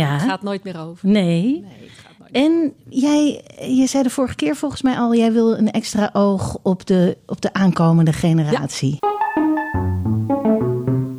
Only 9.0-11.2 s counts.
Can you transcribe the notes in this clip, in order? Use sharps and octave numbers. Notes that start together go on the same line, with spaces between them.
G#4
A5
D#4
A5
F#2
A2
C#4
A3
B2
C3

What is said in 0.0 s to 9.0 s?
Ja. Het gaat nooit meer over. Nee. En jij, je zei de vorige keer volgens mij al, jij wil een extra oog op de, op de aankomende generatie.